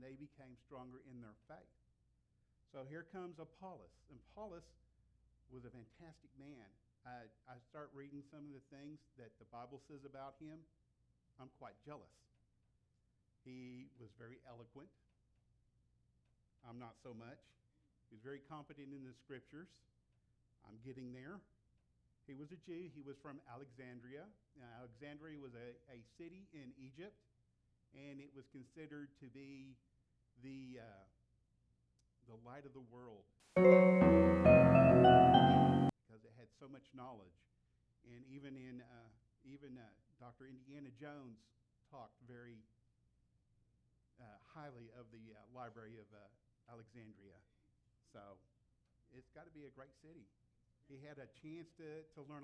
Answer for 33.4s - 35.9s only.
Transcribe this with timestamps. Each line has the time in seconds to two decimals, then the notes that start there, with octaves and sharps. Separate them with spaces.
33.56 F#3 C#5
33.64 C5
33.72 C#5
34.01 E2
34.44 F1 D#5
34.75 E5
34.89 B2
35.04 F#5
35.34 F#1 G5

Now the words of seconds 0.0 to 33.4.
they became stronger in their faith. So here comes Apollos. And Apollos was a fantastic man. I, I start reading some of the things that the Bible says about him. I'm quite jealous. He was very eloquent. I'm not so much. He was very competent in the scriptures. I'm getting there. He was a Jew. He was from Alexandria. Now, Alexandria was a, a city in Egypt and it was considered to be the, uh, the light of the world